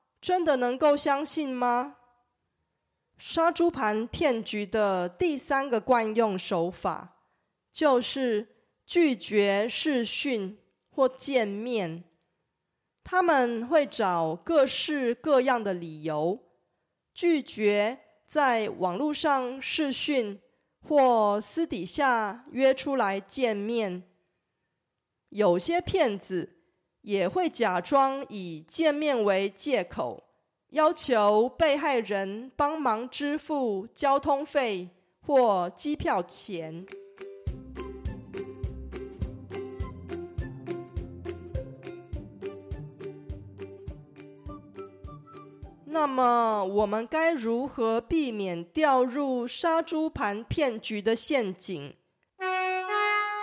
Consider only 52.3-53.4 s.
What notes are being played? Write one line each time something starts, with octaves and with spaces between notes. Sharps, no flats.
F#4
G#4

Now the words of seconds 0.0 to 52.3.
真的能够相信吗？杀猪盘骗局的第三个惯用手法就是。拒绝视讯或见面，他们会找各式各样的理由拒绝在网络上视讯或私底下约出来见面。有些骗子也会假装以见面为借口，要求被害人帮忙支付交通费或机票钱。那么，我们该如何避免掉入杀猪盘骗局的陷阱，